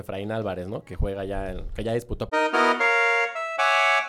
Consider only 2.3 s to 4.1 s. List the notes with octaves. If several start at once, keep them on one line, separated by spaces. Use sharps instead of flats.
D#4 A#4 D#5
B3 E4 F#4 A#4 D#5 F6
A#4 C#5 F5
E5
C#5 E5 F#5 G#5 D6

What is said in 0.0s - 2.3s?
Efraín Álvarez, ¿no? Que juega ya, en- que ya disputó